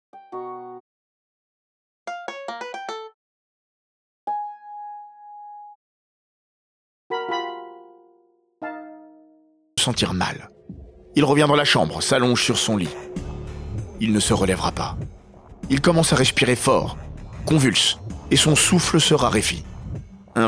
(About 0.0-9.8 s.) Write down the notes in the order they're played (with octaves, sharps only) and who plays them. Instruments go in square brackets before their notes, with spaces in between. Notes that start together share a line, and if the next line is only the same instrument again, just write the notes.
[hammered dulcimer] G5
B2 F#4 A#5 C#6
[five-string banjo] F5
C#5
A#3
B4
G5
A4
[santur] G#5
[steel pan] F#4 A#4 B5
F4 G4 B5
D#4 F5 A5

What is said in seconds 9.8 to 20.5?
sentir mal. Il revient dans la chambre, s'allonge sur son lit. Il ne se relèvera pas. Il commence à respirer fort, convulse, et son souffle se raréfie. Un